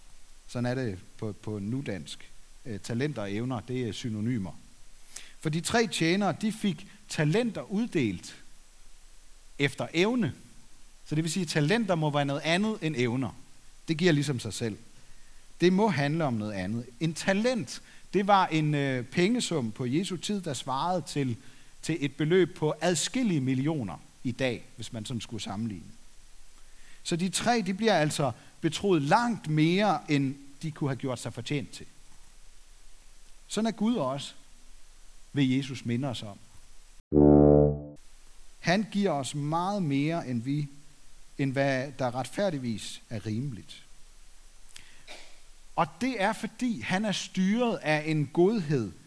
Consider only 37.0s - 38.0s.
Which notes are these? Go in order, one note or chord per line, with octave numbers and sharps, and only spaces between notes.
D2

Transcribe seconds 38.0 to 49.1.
Han giver os meget mere, end vi, end hvad der retfærdigvis er rimeligt. Og det er fordi, han er styret af en godhed,